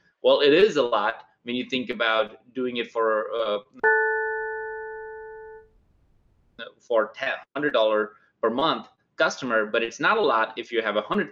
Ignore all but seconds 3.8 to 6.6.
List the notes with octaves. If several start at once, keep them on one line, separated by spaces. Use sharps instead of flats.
A4 A5 F#6 A6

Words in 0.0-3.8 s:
Well, it is a lot, when you think about doing it for uh,